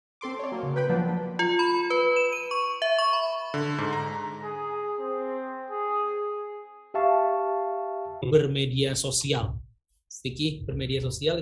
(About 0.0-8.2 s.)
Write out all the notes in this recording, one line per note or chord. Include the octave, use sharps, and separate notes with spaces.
C4 A4 C6 D6
C#5 D5
F#3 A#3
C#3
B4 G5 B5
F3 F#3 A#3 B3 D4
F4
B5
B4
E7
D#7
C#6
E5
C#6
B5
D3
G#2
A#5
G#4
C4
G#4
G4 E5 F5 A5 C#6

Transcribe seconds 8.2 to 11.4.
hmm. bermedia sosial. Fikih bermedia sosial